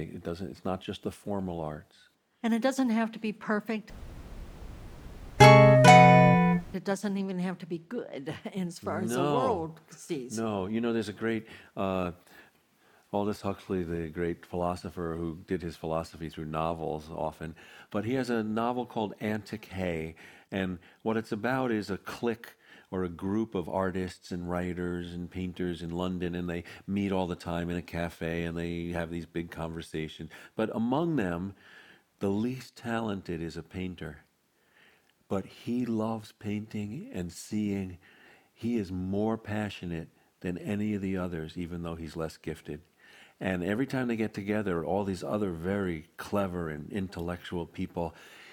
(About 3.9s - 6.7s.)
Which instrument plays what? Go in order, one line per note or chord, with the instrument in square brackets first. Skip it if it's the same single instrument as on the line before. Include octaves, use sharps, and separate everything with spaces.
[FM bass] C3 [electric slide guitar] G#3 [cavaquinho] G#4 A4 C#6 [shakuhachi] D#5
[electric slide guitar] F3 A4 [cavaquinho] B4 F#5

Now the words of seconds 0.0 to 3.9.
It doesn't. It's not just the formal arts. And it doesn't have to be perfect.